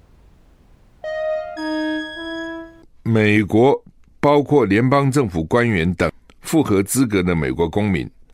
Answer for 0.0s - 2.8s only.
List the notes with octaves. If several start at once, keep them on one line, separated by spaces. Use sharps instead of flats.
D#5 F5
D#4 G#6
E4